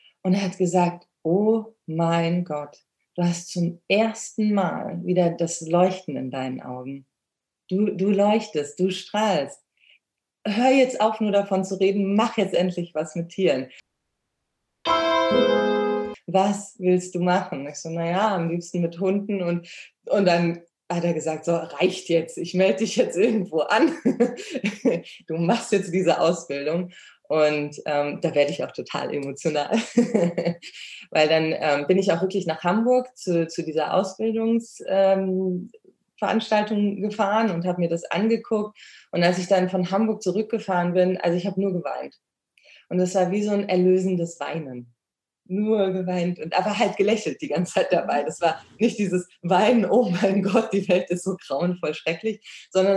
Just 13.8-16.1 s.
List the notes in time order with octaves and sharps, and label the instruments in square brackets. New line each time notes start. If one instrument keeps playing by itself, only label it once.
[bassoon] E4 [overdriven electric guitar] C5 [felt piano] B5 C6 E6
[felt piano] G#3 B3
[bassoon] G#4